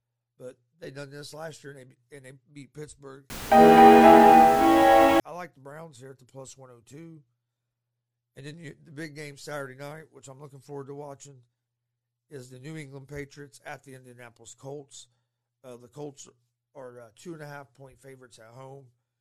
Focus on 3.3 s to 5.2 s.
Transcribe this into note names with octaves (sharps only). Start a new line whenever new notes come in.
E3 A#3 D#4 G#4 D#5 G5
D#5 G5
E5 G#5
C#4 E4 A#4 C#5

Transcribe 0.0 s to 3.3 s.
But they done this last year and they and they beat Pittsburgh.